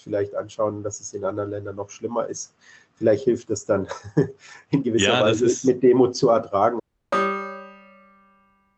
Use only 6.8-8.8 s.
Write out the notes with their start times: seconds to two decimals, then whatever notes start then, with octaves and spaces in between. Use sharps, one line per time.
7.12 G3 C#5 D#6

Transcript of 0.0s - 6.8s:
vielleicht anschauen, dass es in anderen Ländern noch schlimmer ist. Vielleicht hilft es dann in gewisser ja, Weise mit Demo zu ertragen.